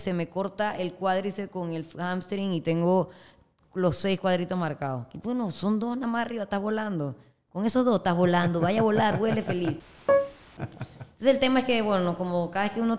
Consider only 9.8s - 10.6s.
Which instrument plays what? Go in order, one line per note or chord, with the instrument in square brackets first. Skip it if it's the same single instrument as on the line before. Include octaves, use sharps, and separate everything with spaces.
[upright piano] C#5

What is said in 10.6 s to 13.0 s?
Entonces el tema es que, bueno, como cada vez que uno